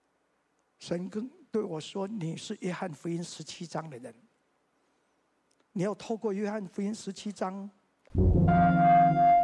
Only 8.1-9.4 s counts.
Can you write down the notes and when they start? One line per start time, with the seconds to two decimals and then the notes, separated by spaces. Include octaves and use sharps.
8.14 E1 A#1 F#2
8.34 D#3 F3 C4
8.48 F5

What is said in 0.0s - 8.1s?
神跟对我说：“你是约翰福音十七章的人，你要透过约翰福音十七章，